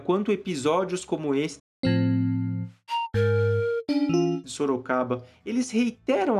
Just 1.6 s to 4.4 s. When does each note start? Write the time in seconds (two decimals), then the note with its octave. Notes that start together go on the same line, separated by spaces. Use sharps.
1.83 A2 F3 C4
2.90 A#5
3.14 G#2 A#4
3.89 C#4 D4
4.09 E3 F4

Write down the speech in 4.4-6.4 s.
de Sorocaba, eles reiteram